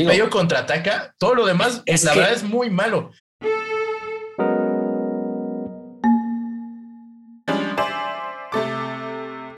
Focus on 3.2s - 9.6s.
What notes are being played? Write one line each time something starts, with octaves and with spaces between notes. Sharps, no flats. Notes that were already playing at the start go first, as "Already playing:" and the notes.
A4
F#3 G#3 B3 C#4 A#4 D#5
A#3
F3 G3 G#3 C#4 D4
C5 D5 E5 G#5
C3 A3 A4 D6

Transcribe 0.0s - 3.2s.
El Imperio contraataca todo lo demás, es la verdad es muy malo.